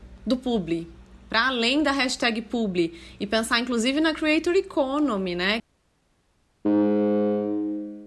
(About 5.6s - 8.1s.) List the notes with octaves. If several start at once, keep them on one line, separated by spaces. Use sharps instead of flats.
G#2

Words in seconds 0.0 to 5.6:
do publi, para além da hashtag publi, e pensar inclusive na creator economy, né?